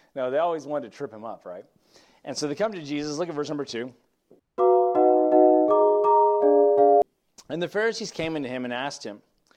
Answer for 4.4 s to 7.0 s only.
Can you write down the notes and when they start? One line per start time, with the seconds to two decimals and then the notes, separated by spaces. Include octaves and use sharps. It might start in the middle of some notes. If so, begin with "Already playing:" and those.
4.58 F#4 B4 F5 A#5 D6
4.95 D#4 F#4 B4 D#5 F#5
5.31 D#4 F#4 B4 D#5 F#5
5.68 G#4 D#5 A#5 D6
6.04 G#4 D#5 A#5 D6
6.41 D4 G#4 D5 F5
6.77 D4 G#4 D5 F5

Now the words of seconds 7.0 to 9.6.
And the Pharisees came into him and asked him,